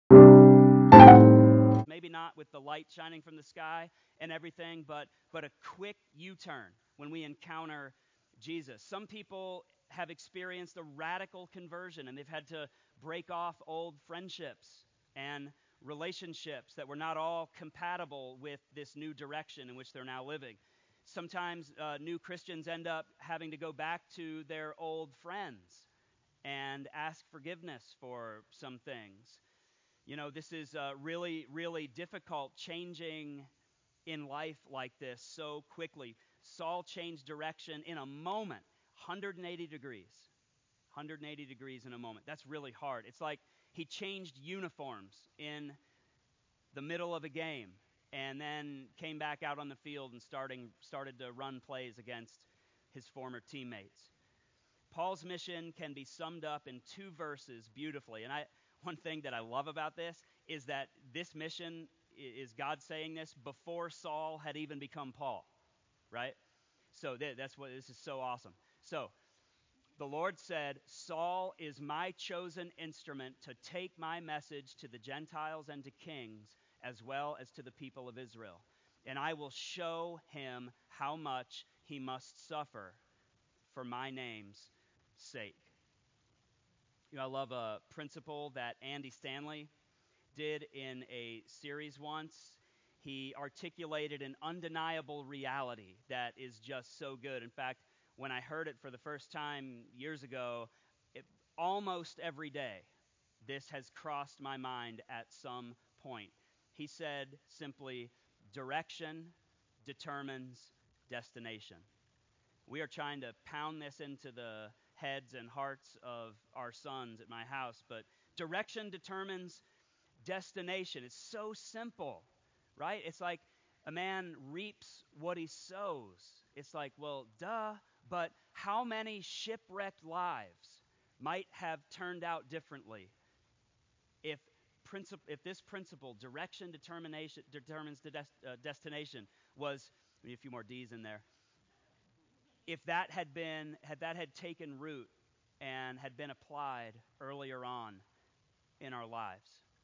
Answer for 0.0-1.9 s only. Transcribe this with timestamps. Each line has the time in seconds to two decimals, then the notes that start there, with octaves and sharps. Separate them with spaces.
0.11 C3 G3 D4
0.92 A2 G3 C4 D#4 A5
1.00 G5
1.07 F#5